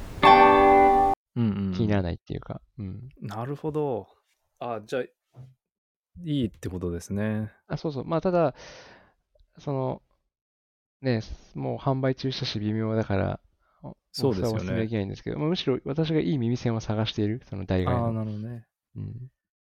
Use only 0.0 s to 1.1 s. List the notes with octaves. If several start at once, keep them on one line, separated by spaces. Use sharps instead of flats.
B3 D4 G4 G5 A5 C#6